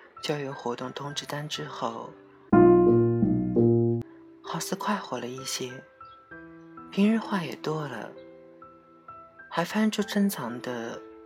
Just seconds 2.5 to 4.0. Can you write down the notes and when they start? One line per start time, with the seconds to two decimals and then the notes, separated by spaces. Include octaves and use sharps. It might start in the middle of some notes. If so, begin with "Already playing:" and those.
2.52 B1 F4
2.86 A#2
3.22 B1
3.56 A#2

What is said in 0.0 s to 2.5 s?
郊游活动通知单之后，